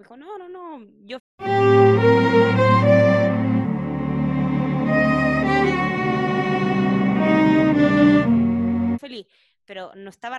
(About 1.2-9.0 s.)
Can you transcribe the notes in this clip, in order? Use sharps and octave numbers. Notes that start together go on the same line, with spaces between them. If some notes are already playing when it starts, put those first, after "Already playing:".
A2 F#3 C4 G4
A#4
C5
D5
D2 D3 F#3 C4
D#5
G4
F#4
D2 C3 D#3 G3
D#4
D4
F#2 F#3 A#3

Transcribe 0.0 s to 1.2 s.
dijo, no, no, no, yo